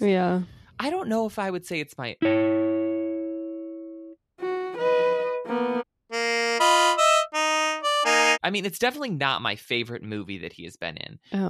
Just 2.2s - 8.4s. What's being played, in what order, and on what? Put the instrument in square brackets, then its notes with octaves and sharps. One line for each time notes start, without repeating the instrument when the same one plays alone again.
[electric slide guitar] E4 C#5
[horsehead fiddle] F#4
B4 D#5
A#3 B3
[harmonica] A#3
F4 D#5 B5
D#5 E5 E6
D#4
D5
A#3 D#4 G#5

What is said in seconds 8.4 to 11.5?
I mean, it's definitely not my favorite movie that he has been in Oh.